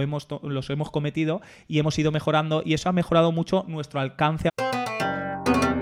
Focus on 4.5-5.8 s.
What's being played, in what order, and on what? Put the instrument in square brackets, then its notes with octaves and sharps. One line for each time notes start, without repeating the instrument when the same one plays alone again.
[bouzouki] C4
B3
A3
[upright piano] F#1 [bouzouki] G3
[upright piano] E2 C3 [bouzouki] B3
[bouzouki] A3
G3